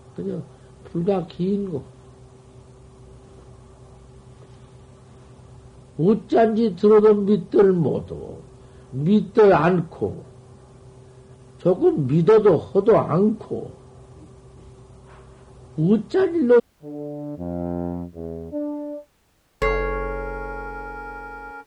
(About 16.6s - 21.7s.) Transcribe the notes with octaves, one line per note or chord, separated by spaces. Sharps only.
D3
F2
E2
D4
F#1 C#4 A4 A#4 C#5 C7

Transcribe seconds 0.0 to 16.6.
그저 불과 긴 거. 어쩐지 들어도 믿들 못하고, 믿들 않고, 조금 믿어도 허도 않고, 어쩐 일로